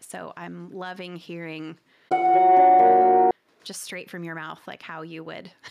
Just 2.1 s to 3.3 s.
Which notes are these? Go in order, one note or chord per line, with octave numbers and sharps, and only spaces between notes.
F4 F#5
F#3
D4
A#3
F4